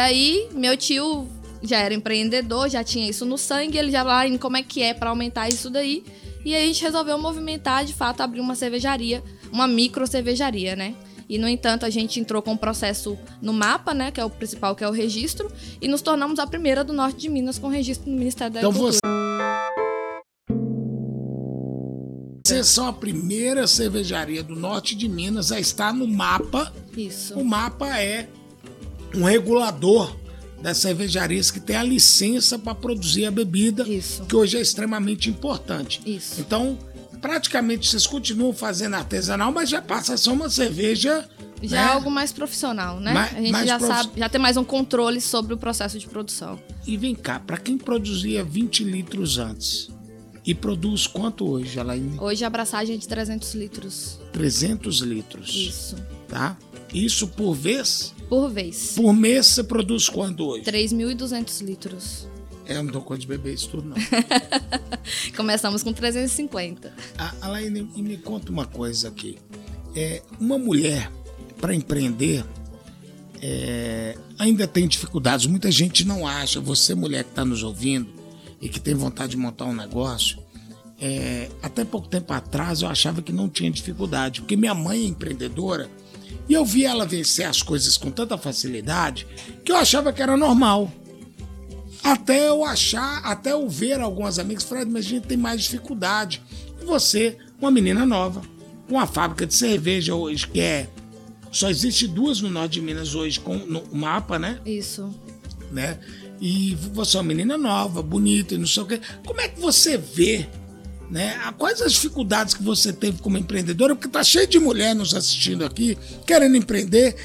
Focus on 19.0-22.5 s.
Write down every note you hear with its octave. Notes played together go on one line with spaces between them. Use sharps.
G#3 E5 D6
C5 A5
E4 A4 C6
C2 C3 A3 A#3